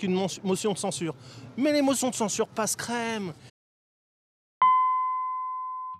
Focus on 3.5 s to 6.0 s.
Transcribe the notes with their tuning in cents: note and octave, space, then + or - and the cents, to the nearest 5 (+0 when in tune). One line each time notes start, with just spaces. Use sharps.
C6 -40